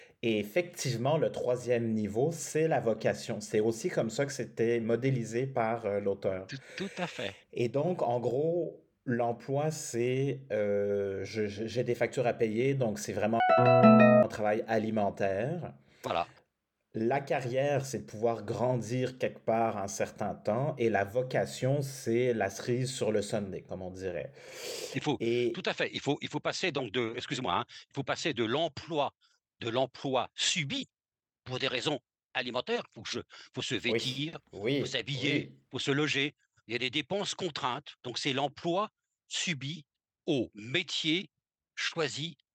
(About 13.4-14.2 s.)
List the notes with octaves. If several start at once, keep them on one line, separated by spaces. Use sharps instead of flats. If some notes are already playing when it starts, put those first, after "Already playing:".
Already playing: F#5
E5
B2
E5
A3 E5
D#5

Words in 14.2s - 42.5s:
un travail alimentaire. Voilà. La carrière, c'est de pouvoir grandir quelque part un certain temps, et la vocation, c'est la cerise sur le Sunday, comme on dirait. Il faut, Et tout à fait. Il faut, il faut passer donc de, excusez-moi, hein, il faut passer de l'emploi, de l'emploi subi pour des raisons alimentaires. Il faut, que je- faut se oui, vêtir, faut oui, s'habiller, oui, faut se loger. Il y a des dépenses contraintes. Donc, c'est l'emploi subi au métier choisi